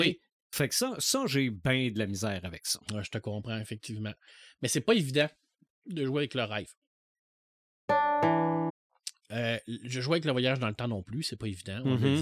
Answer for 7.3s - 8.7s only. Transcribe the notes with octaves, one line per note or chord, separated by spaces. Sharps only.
D4
E3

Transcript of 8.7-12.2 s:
Euh, je joue avec le voyage dans le temps non plus, c'est pas évident, on l'a Mhm.